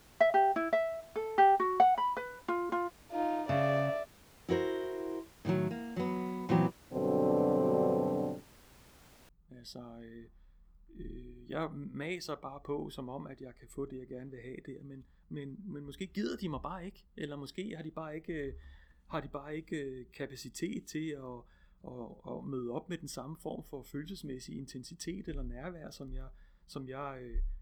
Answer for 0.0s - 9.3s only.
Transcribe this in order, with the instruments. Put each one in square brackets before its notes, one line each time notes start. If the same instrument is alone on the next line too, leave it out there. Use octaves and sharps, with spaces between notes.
[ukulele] E5
G4
E4
E5
A4
G4
F#4
F#5
B5
B4
F4
F4
[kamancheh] D#4 F4
[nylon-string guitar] C#3 [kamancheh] D5 E5
[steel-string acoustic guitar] E4 F#4 A#4 C5
A2 D3 D#3 F#3
A#3
F#3 B3
A#2 E3 F#3 B3 C4 G4
[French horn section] G2 B2 D3 F#3 C4 A4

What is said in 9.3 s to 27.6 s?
Altså, øh, øh, jeg maser bare på, som om, at jeg kan få det, jeg gerne vil have der, men, men, men måske gider de mig bare ikke, eller måske har de bare ikke, øh, har de bare ikke øh, kapacitet til at, og, og møde op med den samme form for følelsesmæssig intensitet eller nærvær, som jeg, som jeg øh,